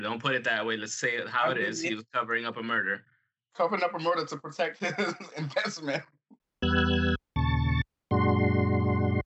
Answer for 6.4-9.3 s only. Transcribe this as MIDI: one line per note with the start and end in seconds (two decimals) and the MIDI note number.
6.62 7.15 40
6.62 7.15 55
6.62 7.15 59
6.62 7.15 88
6.62 7.15 90
6.62 7.15 92
7.36 7.81 39
7.36 7.81 46
7.36 7.81 49
7.36 7.81 81
7.36 7.81 85
7.36 7.81 93
8.11 9.20 42
8.11 9.20 46
8.11 9.20 56
8.11 9.20 62
8.11 9.20 66
8.11 9.20 84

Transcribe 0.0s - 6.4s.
Don't put it that way. Let's say it how I it is. mean, He was covering up a murder. Covering up a murder to protect his investment.